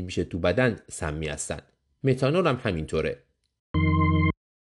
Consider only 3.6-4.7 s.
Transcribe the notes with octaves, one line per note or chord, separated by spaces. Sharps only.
F2 D#3 C6